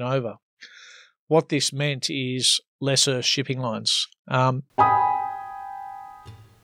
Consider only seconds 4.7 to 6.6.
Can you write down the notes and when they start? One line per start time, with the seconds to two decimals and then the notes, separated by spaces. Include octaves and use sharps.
4.78 G5 G#5 B5 D#6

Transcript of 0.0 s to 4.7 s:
over. What this meant is lesser shipping lines. Um,